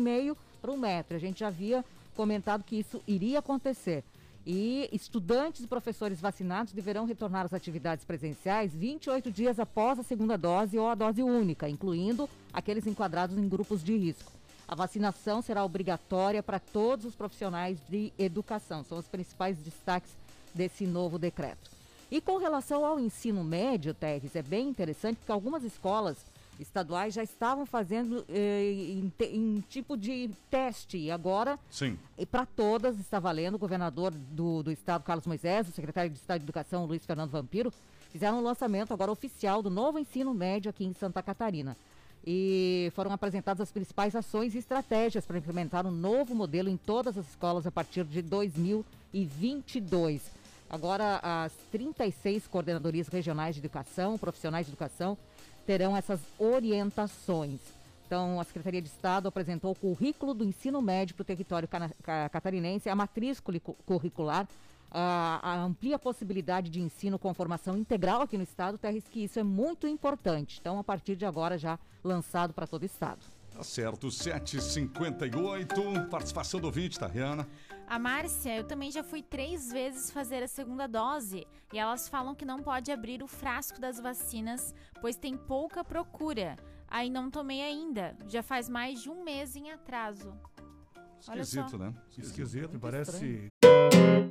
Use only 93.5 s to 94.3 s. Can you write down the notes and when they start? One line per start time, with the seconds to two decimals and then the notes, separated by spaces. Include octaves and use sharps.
93.63 D3 B4
93.91 C3 F3 G#3